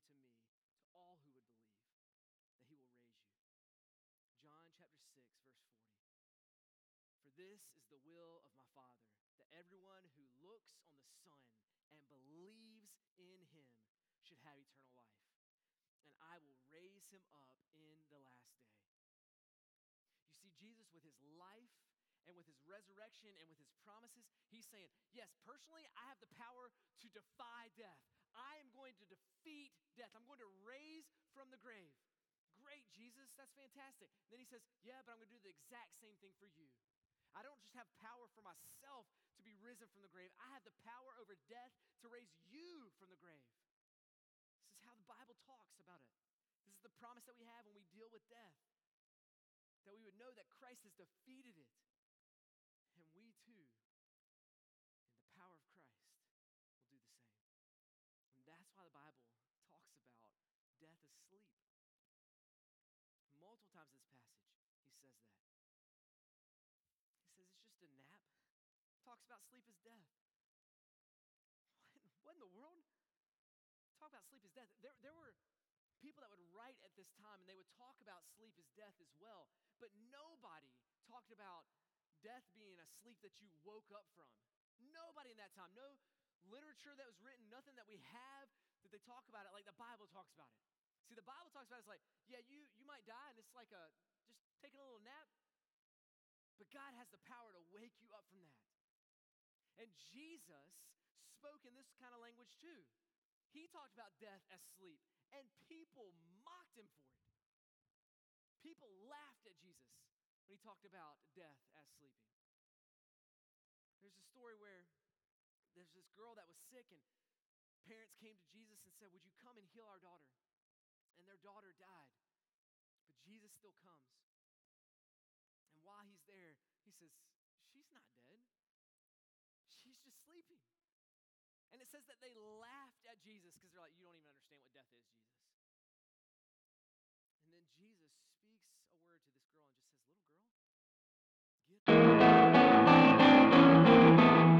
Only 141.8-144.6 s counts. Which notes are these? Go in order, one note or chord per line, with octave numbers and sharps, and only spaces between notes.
E3 G#3 A#3
A2
E3 A3 B3
E3
A2 B3 C#4
A2
E3 C4 D4
A2
A2 C4 D4
A2
E3 B3 C#4
E3
A2 A#3 C4
E3
A2 A3 B3
E3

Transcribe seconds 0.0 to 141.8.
to me, to all who would believe, that he will raise you. John chapter 6, verse 40. For this is the will of my Father, that everyone who looks on the Son and believes in him should have eternal life. And I will raise him up in the last day. You see, Jesus, with his life and with his resurrection and with his promises, he's saying, Yes, personally, I have the power to defy death. I am going to defeat death. I'm going to raise from the grave. Great, Jesus, that's fantastic. then he says, Yeah, but I'm going to do the exact same thing for you. I don't just have power for myself to be risen from the grave, I have the power over death to raise you from the grave. This is how the Bible talks about it. This is the promise that we have when we deal with death. That we would know that Christ has defeated it and we too, in the power of Christ, will do the same. And that's why the Bible talks about death as sleep. Multiple times in this passage, he says that. He says it's just a nap. Talks about sleep is death. What, what in the world? Talk about sleep is death. There, there were people that would write at this time and they would talk about sleep is death as well, but nobody talked about death being a sleep that you woke up from. Nobody in that time. No literature that was written, nothing that we have that they talk about it like the Bible talks about it. See, the Bible talks about it, it's like, yeah, you, you might die, and it's like a just taking a little nap. But God has the power to wake you up from that. And Jesus spoke in this kind of language too. He talked about death as sleep, and people mocked him for it. People laughed at Jesus when he talked about death as sleeping. There's a story where there's this girl that was sick, and parents came to Jesus and said, Would you come and heal our daughter? And their daughter died, but Jesus still comes. And while he's there, he says, She's not dead, she's just sleeping. And it says that they laughed at Jesus because they're like, You don't even understand what death is, Jesus. And then Jesus speaks a word to this girl and just says, Little girl, get